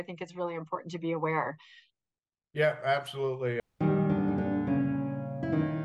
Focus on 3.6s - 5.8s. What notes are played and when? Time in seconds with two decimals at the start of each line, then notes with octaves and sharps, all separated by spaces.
3.80 A#2 D#3 G3 D#4
4.09 D3 D4
4.28 D#4
4.38 D3 D4
4.67 C#3 C#4
5.43 E4
5.52 D#3 D#4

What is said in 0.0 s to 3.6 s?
think it's really important to be aware yeah, absolutely.